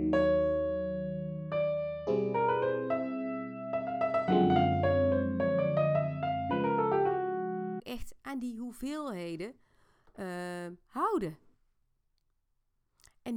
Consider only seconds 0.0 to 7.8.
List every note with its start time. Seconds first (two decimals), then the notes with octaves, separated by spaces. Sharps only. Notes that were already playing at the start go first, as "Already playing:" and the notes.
Already playing: D#2 D#3 F#3
0.13 C#5
1.52 D5
2.07 B2 G3 C4 E4 G#4
2.34 A#4
2.48 B4
2.62 C5
2.90 E5
3.73 E5
3.87 F5
4.01 E5
4.14 E5
4.28 F#2 D3 F3 G#3 C4 F#5
4.50 F#5
4.56 F5
4.83 C#5
5.12 C5
5.40 C#5
5.58 D5
5.77 D#5
5.95 E5
6.23 F5
6.49 C#3 F3 G#3 B4
6.64 A#4
6.78 A4
6.92 G4
7.05 F#4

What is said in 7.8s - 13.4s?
echt aan die hoeveelheden uh, houden. En